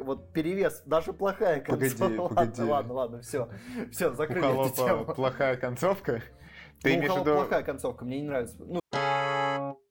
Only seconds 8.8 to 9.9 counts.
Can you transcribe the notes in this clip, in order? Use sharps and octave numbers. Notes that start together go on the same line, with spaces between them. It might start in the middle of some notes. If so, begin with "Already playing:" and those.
C#3 C#4 G#4 A4 B5